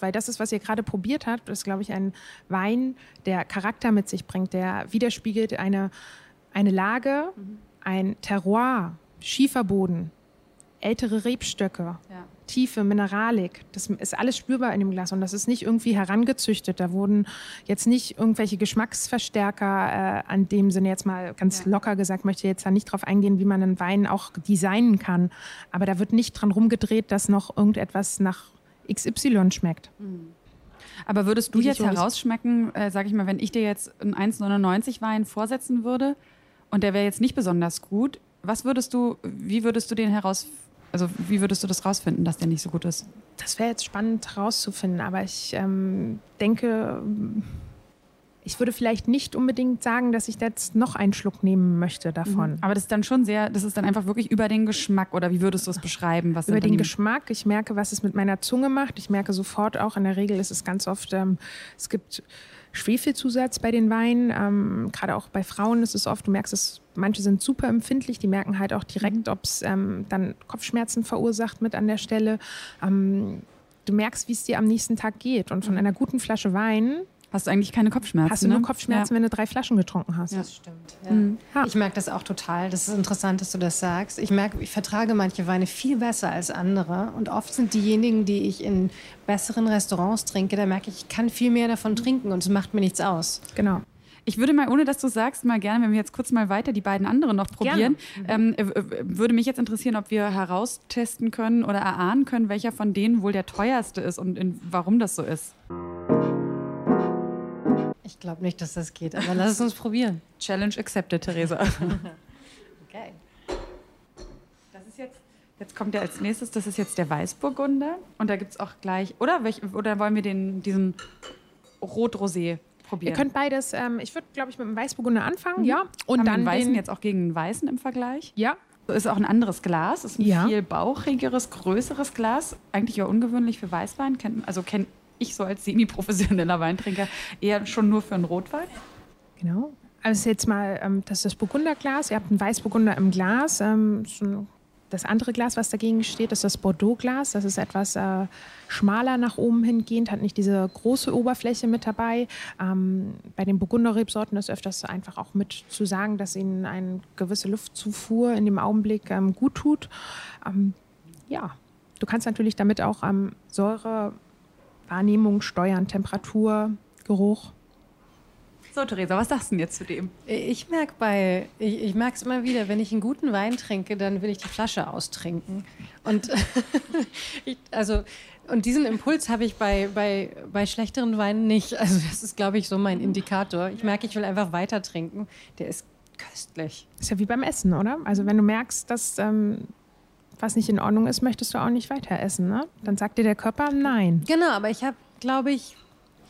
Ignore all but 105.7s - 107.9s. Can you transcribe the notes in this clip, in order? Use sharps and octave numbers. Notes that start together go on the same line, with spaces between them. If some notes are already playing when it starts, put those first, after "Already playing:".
Already playing: F2 F3
C#3 F3 A#3 D#4
F3 G#3 B3 F#4 A#4
D#3 G#3 B3 F#4